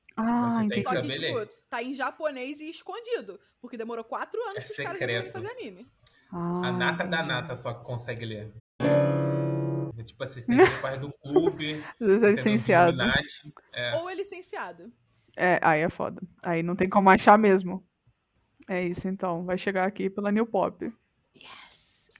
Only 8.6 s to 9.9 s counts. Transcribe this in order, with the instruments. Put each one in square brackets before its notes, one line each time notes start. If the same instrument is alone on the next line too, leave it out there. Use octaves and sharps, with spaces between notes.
[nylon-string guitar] C#3 E3 F3 D4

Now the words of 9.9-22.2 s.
É tipo assim, você tem que parte do clube. Às vezes é licenciado. É. Ou é licenciado. É, aí é foda. Aí não tem como achar mesmo. É isso, então. Vai chegar aqui pela New Pop. Yes!